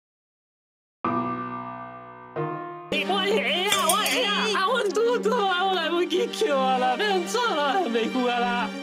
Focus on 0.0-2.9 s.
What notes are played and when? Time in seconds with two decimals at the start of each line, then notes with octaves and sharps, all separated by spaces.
1.04 B1 D6
2.36 D#3 F4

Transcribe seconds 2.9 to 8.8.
我哎呀，我哎呀，啊我肚子啊，我来不及叫啊了，被人炸了，没过啦。